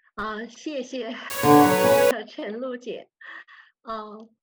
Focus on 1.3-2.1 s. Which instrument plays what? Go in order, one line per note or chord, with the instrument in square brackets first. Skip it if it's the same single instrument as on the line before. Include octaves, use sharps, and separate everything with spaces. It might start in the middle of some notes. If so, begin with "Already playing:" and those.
Already playing: [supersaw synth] B4 C#5
[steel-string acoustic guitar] D3
F#3
C#4